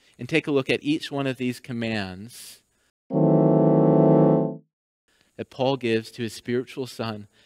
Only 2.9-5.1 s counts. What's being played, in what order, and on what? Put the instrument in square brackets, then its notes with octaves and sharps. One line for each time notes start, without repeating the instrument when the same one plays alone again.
[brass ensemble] D#3 E3 F#3 A3 C4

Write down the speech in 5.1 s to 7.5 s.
that Paul gives to his spiritual son,